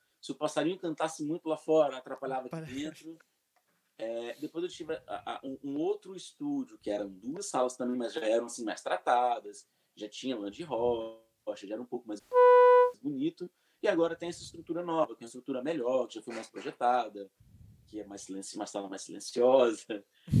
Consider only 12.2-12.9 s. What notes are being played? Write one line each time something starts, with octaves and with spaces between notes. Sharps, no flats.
B4